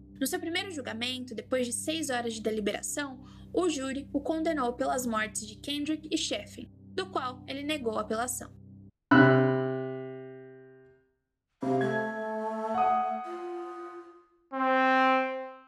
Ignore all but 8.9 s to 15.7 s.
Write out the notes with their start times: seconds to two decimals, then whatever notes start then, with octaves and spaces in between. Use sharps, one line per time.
9.11 C3 B5 E6 F#6
11.62 C3 F5
11.81 A3 G#6
12.74 F#5 D#6
13.25 F4
14.54 C4